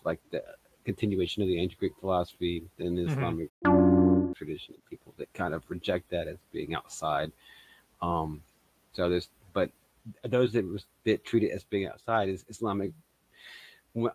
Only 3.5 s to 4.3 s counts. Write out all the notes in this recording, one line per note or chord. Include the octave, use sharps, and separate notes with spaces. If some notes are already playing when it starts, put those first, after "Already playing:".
F#2 D4 F4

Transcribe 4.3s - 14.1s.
tradition. People that kind of reject that as being outside. Um, so there's, but those that was that treat it as being outside is Islamic. What